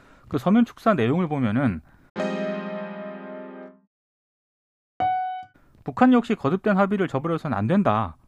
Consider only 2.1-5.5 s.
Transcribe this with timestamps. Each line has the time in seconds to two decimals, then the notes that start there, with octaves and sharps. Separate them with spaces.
2.16 F3 G3 G#3 C4 D#5
5.00 F#5